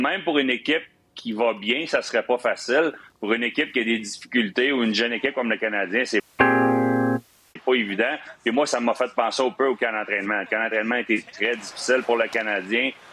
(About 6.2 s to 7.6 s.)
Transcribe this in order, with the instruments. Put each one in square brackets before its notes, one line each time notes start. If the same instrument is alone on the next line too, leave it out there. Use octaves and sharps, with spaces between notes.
[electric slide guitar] A#2 C4 G4 G#4